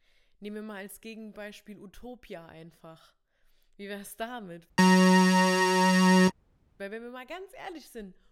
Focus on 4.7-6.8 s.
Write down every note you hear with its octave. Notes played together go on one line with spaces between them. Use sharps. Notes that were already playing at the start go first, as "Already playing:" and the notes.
F#3 A#5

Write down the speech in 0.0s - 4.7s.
Nehmen wir mal als Gegenbeispiel Utopia einfach. Wie wäre es damit?